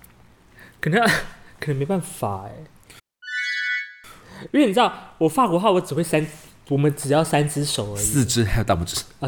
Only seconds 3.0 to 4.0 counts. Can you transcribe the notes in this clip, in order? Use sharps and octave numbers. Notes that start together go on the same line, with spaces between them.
F#6 G#6 A6 B6 C#7